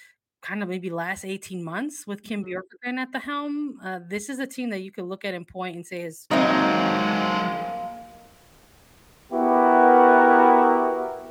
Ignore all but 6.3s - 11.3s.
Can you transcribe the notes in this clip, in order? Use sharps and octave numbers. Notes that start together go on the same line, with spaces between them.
F#3 G#3 A#3 C4 D#4 D#5 E5 D#6
B3 E4 F#4 G4 A#4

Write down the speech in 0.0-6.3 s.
kind of maybe last 18 months with Kim Mm-hmm. Bjorkegren at the helm. Uh, this is a team that you could look at and point and say is